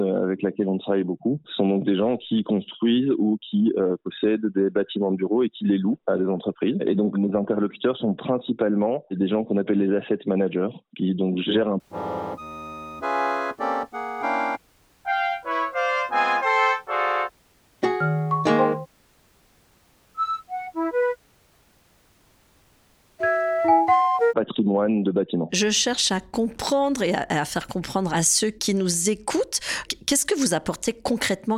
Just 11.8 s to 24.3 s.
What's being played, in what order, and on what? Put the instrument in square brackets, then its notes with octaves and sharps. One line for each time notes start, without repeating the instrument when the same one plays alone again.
[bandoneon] F2 G#2 E3 F3 G3
D#2 D#6
C#4 F4 G#4 B4 E5 G#5
A#3 C4 C#4 G4 A4 D5
A#3 G#4 F#5
A#3 C#4 D4 E4 F5 G5
[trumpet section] F5 G5
E4 B4 C#5
C5 D5 F5
G#3 B3 C4 F4 G#5
A4 C5 G5
F#4 G#4 A4 C5 D5 F5
[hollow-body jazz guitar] F#4 G#4
[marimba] D#3 F6
C#6
[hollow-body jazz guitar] D#3 G#3 A#3
[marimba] C5 G5 C6
[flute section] E6
F#5
E4
B4
[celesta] F#4 G#6 [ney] E5
[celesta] E4 G#5
[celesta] F#5 [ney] C6
[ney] A#4